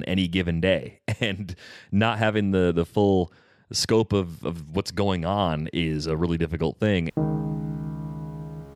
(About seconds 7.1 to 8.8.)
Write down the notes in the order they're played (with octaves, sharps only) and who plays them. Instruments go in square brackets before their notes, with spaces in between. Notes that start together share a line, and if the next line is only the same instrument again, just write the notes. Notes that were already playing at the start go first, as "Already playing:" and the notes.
[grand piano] C#2 [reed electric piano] D#3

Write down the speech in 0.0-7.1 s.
any given day, and not having the the full scope of, of what's going on is a really difficult thing.